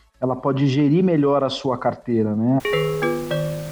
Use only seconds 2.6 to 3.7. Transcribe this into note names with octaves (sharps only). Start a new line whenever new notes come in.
G#4
D#3 B4
B3 F4 B4
D#3 D5